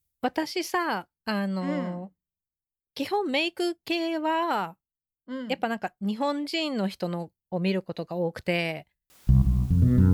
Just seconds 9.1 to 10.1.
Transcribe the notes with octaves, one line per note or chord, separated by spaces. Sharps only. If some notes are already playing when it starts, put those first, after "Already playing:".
C2
B1
F2
B2
F#2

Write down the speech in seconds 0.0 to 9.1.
私さ、あの、基本メイク系は、うんやっぱなんか日本人の人のを見ることが多くて、